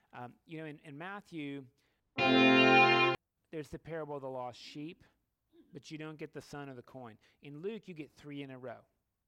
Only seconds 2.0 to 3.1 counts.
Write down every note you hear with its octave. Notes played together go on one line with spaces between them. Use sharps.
C3 A3 C4 F4